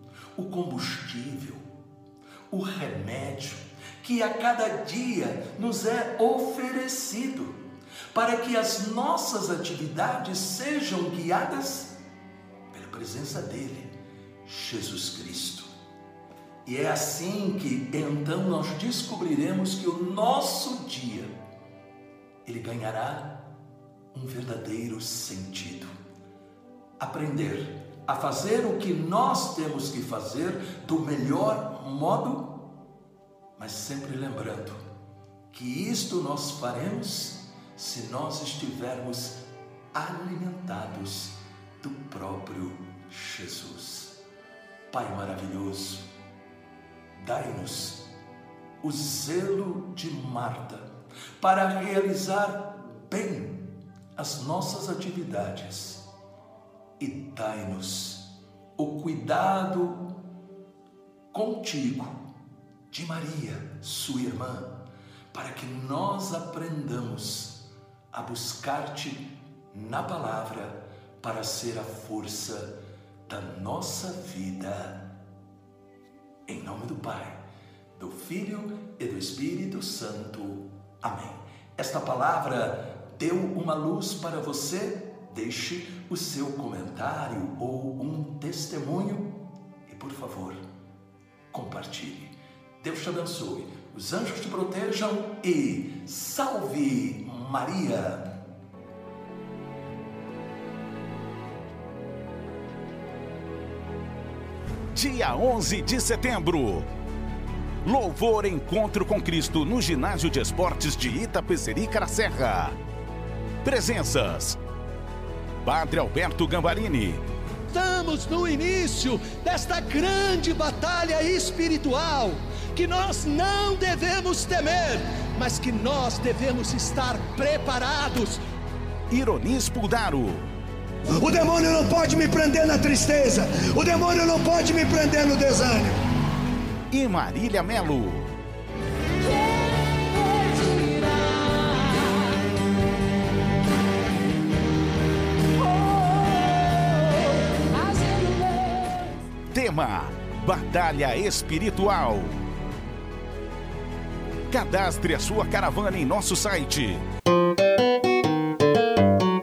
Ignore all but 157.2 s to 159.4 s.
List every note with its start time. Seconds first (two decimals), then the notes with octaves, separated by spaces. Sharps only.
157.26 F3
157.58 G3
157.78 B3
158.04 F#4
158.24 D#3
158.60 D3
158.75 A#3
158.97 G2
159.20 F#3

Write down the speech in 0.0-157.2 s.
o combustível, o remédio que a cada dia nos é oferecido para que as nossas atividades sejam guiadas presença dele Jesus Cristo. E é assim que então nós descobriremos que o nosso dia ele ganhará um verdadeiro sentido. Aprender a fazer o que nós temos que fazer do melhor modo, mas sempre lembrando que isto nós faremos se nós estivermos alimentados do próprio Jesus. Pai maravilhoso, dai-nos o zelo de Marta para realizar bem as nossas atividades e dai-nos o cuidado contigo de Maria, sua irmã, para que nós aprendamos a buscar-te na palavra para ser a força da nossa vida. Em nome do Pai, do Filho e do Espírito Santo. Amém. Esta palavra deu uma luz para você? Deixe o seu comentário ou um testemunho e, por favor, compartilhe. Deus te abençoe, os anjos te protejam e salve Maria! Dia 11 de setembro. Louvor Encontro com Cristo no Ginásio de Esportes de Itapecerica da Serra. Presenças: Padre Alberto Gambarini. Estamos no início desta grande batalha espiritual que nós não devemos temer, mas que nós devemos estar preparados. Ironis Puldaro. O demônio não pode me prender na tristeza. O demônio não pode me prender no desânimo. E Marília Melo. Tema: Batalha Espiritual. Cadastre a sua caravana em nosso site